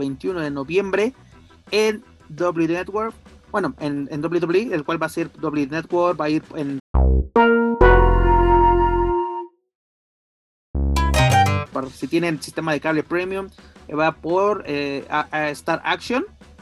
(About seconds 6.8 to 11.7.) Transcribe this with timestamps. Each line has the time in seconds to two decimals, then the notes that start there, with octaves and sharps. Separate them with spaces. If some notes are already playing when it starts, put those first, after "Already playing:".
6.94 C2
7.36 A#3 A#4
7.81 F1 F4 F#4 B4 A#5
10.75 C#2
10.96 E4
11.14 C3 D#5 A#5
11.30 G2 A#4 C#5 G5
11.46 D3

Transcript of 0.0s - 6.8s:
21 de noviembre en W Network. Bueno, en, en WWE, el cual va a ser W Network, va a ir en,